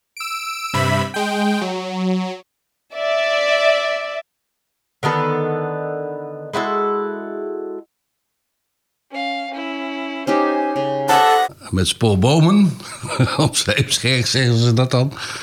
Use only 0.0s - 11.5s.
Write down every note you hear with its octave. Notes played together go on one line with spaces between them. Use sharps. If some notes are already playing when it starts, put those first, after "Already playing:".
E6 D7
G2 C3 E5 B5
G#3 G5
F#3
D5 E5
D3 D#3 B3 A4
G#3 E4 F#4 A4
C#4 F5
C#4 E4
C#4 D#4 G4 C5 G#5
C#3 C#4
A4 C5 D5 E5 F#5 F#6 A#6